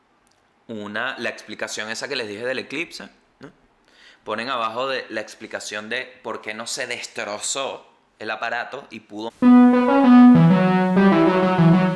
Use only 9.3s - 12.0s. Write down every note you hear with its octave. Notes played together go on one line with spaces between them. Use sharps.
B3
B3
C#4
B3
E3
F#3
G3
E3
F#3
F#3
E3
F#3